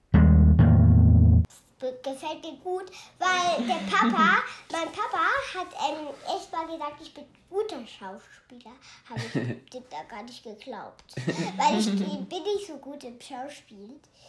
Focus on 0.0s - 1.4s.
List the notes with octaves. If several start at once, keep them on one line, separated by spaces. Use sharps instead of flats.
D#2 G3 G#3
E2 A2 D#3 A#3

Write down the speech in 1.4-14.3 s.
gefällt mir gut, weil der Papa, mein Papa hat ähm, echt mal gesagt, ich bin guter Schauspieler. Habe ich dem da gar nicht geglaubt. Weil ich bin nicht so gut im Schauspiel.